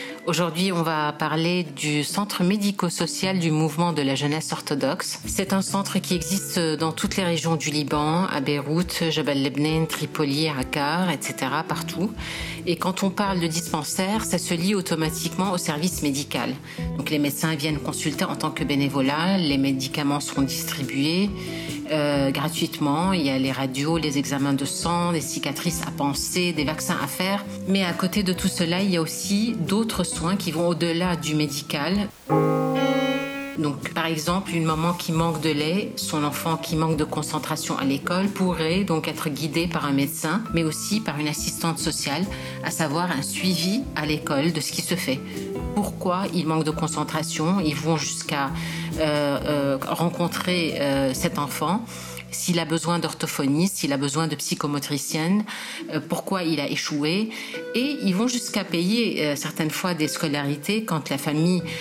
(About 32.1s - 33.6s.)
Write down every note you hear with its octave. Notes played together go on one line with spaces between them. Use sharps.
D#3 C4 G#4
C#4